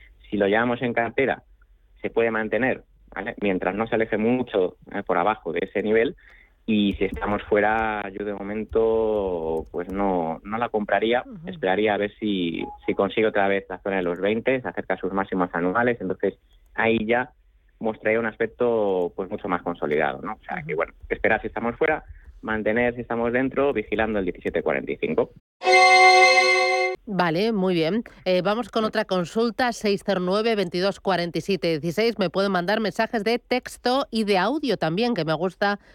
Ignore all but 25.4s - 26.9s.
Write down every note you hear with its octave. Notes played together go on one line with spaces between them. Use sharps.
F#4 C5 C7